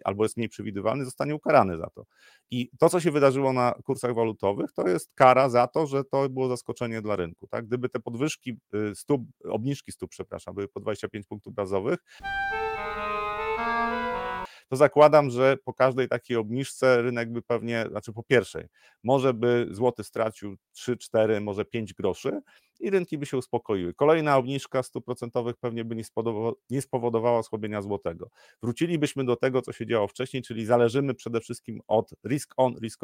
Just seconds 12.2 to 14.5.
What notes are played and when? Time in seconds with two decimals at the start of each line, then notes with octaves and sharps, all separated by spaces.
12.24 G5
12.52 A4
12.76 G#3
12.96 G#3
13.38 A4
13.57 A#3
13.91 B4
14.13 F#3